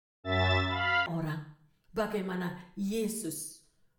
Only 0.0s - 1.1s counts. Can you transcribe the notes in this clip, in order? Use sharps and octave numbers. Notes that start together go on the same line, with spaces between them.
F#2 E5 A6
F5 B5